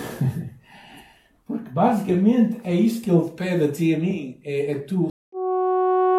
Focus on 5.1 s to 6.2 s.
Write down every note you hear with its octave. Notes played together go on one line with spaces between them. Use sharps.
F#4